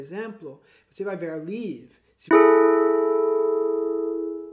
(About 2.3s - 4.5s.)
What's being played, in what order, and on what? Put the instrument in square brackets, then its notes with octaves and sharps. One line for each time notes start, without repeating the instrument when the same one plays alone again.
[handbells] E4 G#4 A4